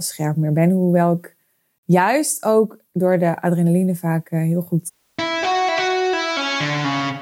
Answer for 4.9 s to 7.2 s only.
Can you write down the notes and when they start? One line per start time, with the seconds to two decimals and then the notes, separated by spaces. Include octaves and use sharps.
5.19 E4
5.43 F#4
5.68 E4
5.78 F#4
6.13 E4
6.37 C#4
6.60 D3
6.84 C#3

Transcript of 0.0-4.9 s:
scherp meer ben. Hoewel ik juist ook door de adrenaline vaak eh, heel goed